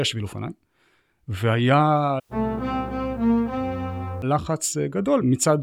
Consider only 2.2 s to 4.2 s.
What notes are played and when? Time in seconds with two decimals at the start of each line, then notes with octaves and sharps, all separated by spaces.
2.31 C2 A#2 A3
2.61 C4
2.89 C4
3.18 A#3
3.48 F#2 C4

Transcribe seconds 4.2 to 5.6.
לחץ גדול מצד